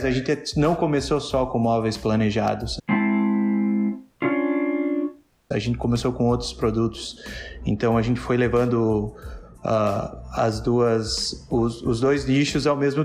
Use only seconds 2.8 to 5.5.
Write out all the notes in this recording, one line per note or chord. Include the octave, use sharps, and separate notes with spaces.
G#3 C4 E4 A5
C#4 D4 F4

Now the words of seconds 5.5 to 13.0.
a gente começou com outros produtos. Então, a gente foi levando uh, as duas, os, os, dois nichos ao mesmo